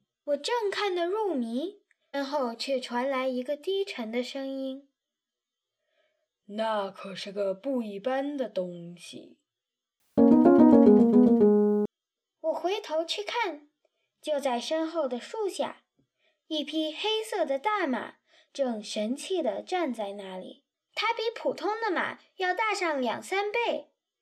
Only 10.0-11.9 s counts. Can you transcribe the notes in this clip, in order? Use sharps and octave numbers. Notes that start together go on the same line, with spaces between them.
A#3 C#4
B3 D#4
C#4 F4
B3 D#4
A#3 C#4
G#3 B3
A#3
G#3 B3
A#3
G#3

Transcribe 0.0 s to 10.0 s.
我正看得入迷，身后却传来一个低沉的声音：“那可是个不一般的东西。”